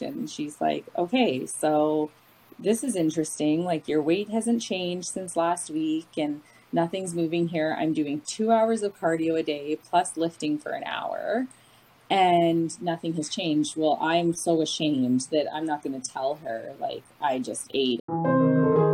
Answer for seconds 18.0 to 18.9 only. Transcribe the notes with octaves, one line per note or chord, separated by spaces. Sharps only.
E3
C3 C5
D#3
D#3
A4
D#3 G#4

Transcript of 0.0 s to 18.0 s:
And she's like, okay, so this is interesting. Like your weight hasn't changed since last week. And nothing's moving here. I'm doing two hours of cardio a day plus lifting for an hour and nothing has changed. Well, I'm so ashamed that I'm not going to tell her, like, I just ate